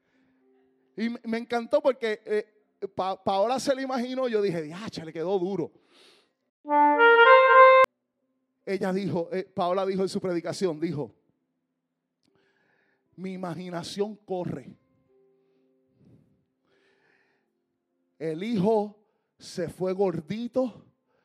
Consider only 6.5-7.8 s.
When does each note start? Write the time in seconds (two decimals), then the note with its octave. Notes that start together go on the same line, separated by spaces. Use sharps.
6.67 D4
6.96 A#4
7.17 A#4
7.26 C5
7.48 A#4
7.54 C5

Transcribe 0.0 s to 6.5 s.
Y me encantó porque eh, Paola se lo imaginó. Yo dije, diacha, le quedó duro.